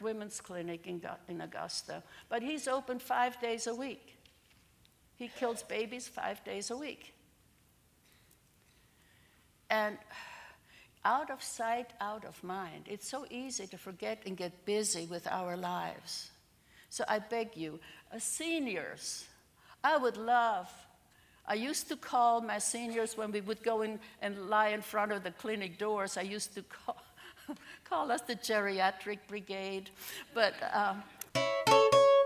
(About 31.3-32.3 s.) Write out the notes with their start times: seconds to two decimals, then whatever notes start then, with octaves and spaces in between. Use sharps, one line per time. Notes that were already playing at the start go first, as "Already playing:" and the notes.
31.35 E4 C#5
31.67 A4 C#5
31.92 C#5